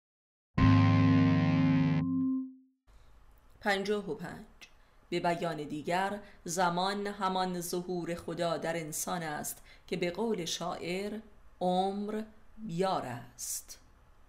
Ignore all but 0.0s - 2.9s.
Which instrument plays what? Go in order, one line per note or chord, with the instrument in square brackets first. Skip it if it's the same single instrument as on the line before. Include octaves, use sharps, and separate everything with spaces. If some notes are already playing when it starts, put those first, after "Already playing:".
[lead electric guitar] D#2 [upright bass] G#2 F3 [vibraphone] C4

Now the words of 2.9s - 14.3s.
پنجاه و پنج. به بیان دیگر زمان همان ظهور خدا در انسان است که به قول شاعر عمر بیار است.